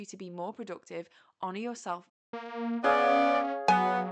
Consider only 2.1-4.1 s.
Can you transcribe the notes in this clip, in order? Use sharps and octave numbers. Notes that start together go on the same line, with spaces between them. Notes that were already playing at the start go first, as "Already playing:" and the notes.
A#3
B3 C#4 G#4 C#5 D5 F5
F#3 B3 G#5